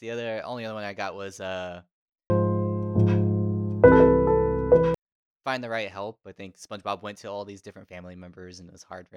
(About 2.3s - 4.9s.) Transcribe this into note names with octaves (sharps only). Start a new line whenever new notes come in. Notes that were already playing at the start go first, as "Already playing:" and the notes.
Already playing: G#2 F3 C5
G#2 F3
C2 C3 E3 B4
A4
B4
A4
E3 B4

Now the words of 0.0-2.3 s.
The other only other one I got was uh